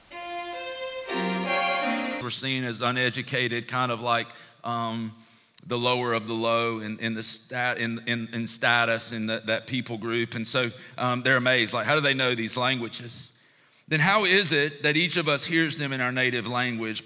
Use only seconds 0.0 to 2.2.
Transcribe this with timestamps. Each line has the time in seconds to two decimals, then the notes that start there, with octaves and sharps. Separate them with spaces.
0.11 F4
0.54 C5
1.06 F#3 C4 F4 G4 A#4
1.45 C#5 D5 F5 G5 G#5
1.80 A#3 C4 D4 D#4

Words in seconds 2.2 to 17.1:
were seen as uneducated, kind of like um, the lower of the low in, in the stat, in, in, in status in the, that people group. And so um, they're amazed. Like, how do they know these languages? Then how is it that each of us hears them in our native language?